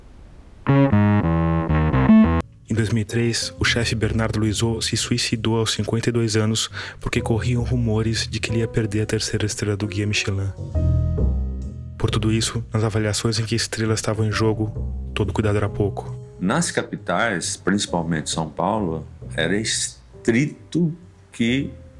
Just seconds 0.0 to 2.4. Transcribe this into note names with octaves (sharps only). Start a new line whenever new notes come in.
C#3
G#2
E2
D#2
C2
A3
E2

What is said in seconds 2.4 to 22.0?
Em 2003, o chefe Bernardo Luizot se suicidou aos 52 anos porque corriam rumores de que ele ia perder a terceira estrela do Guia Michelin. Por tudo isso, nas avaliações em que estrelas estavam em jogo, todo cuidado era pouco. Nas capitais, principalmente São Paulo, era estrito que